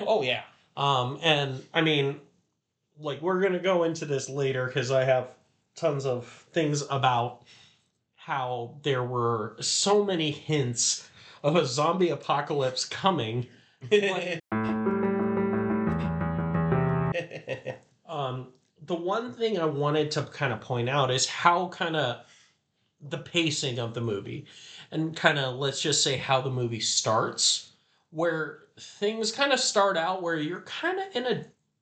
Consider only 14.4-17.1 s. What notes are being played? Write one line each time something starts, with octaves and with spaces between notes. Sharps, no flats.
A2
A2
G3
G3
A2
G3
A2
A2
E2
E2
E2
E2
E2
C3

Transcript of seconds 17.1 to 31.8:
Um, the one thing I wanted to kind of point out is how kind of the pacing of the movie, and kind of let's just say how the movie starts, where things kind of start out where you're kind of in a